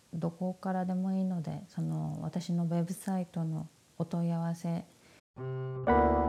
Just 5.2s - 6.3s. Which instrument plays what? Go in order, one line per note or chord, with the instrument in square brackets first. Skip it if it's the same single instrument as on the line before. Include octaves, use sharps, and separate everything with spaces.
[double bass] C3
[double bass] D2 E4 [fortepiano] A#3 B3 [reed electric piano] D5 F#5 B5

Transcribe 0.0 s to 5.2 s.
どこからでもいいのでその私のウェブサイトのお問い合わせ